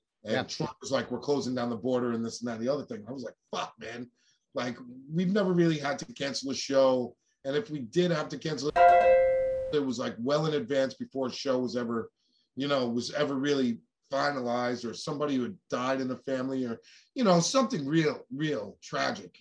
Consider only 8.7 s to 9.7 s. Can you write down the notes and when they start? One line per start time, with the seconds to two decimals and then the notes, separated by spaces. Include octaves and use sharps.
8.76 C5 E5 F5 B5 F6
8.88 C5 E5
9.00 C5 E5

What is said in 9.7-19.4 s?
it, it was like well in advance before a show was ever, you know, was ever really finalized, or somebody who had died in the family, or you know, something real, real tragic.